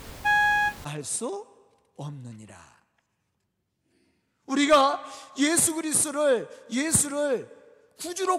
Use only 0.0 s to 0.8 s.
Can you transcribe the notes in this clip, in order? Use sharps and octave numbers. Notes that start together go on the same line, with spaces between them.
G#5